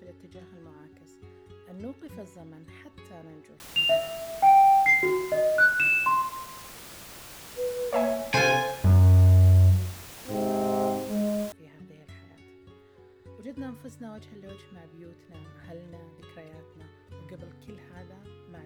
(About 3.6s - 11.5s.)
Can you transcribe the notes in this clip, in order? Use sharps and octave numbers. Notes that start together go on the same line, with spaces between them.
F7
E5
G5
C7
F#4
D#5
F#6
E7
C6
B4
A#3 C#5 E5 G#5
C3 F4 A4 C5 G#5
F#2
G#2 C3 C4
G#3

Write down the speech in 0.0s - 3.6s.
الاتجاه المعاكس. أن نوقف الزمن حتى ننجو